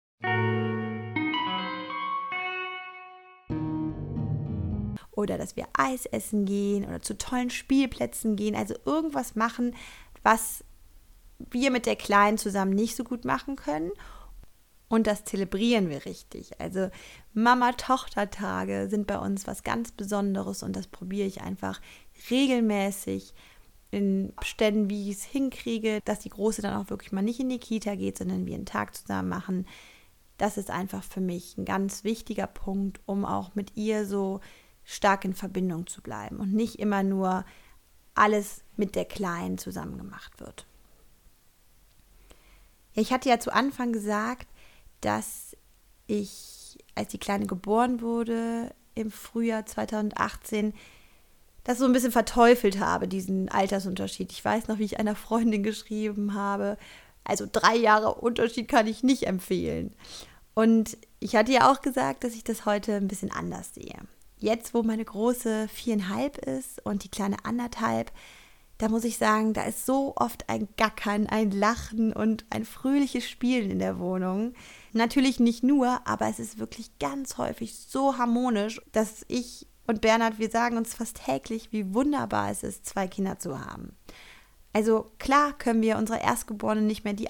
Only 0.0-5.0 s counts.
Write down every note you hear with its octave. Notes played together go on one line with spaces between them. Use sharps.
A2 F#4 A#4
D#4
B5
F#3
C5
C#6
F#4
A#2 D#3
G1
A2 D3 D#3 A#3
F2 G#2
B1 G#3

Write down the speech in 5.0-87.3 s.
oder dass wir Eis essen gehen oder zu tollen Spielplätzen gehen, also irgendwas machen, was wir mit der Kleinen zusammen nicht so gut machen können. Und das zelebrieren wir richtig. Also Mama-Tochter-Tage sind bei uns was ganz Besonderes und das probiere ich einfach regelmäßig in Ständen, wie ich es hinkriege, dass die Große dann auch wirklich mal nicht in die Kita geht, sondern wir einen Tag zusammen machen. Das ist einfach für mich ein ganz wichtiger Punkt, um auch mit ihr so stark in Verbindung zu bleiben und nicht immer nur alles mit der Kleinen zusammen gemacht wird. Ich hatte ja zu Anfang gesagt, dass ich, als die Kleine geboren wurde, im Frühjahr 2018, das so ein bisschen verteufelt habe, diesen Altersunterschied. Ich weiß noch, wie ich einer Freundin geschrieben habe, also drei Jahre Unterschied kann ich nicht empfehlen. Und ich hatte ja auch gesagt, dass ich das heute ein bisschen anders sehe. Jetzt, wo meine große viereinhalb ist und die kleine anderthalb, da muss ich sagen, da ist so oft ein Gackern, ein Lachen und ein fröhliches Spielen in der Wohnung. Natürlich nicht nur, aber es ist wirklich ganz häufig so harmonisch, dass ich und Bernhard, wir sagen uns fast täglich, wie wunderbar es ist, zwei Kinder zu haben. Also klar können wir unserer Erstgeborenen nicht mehr die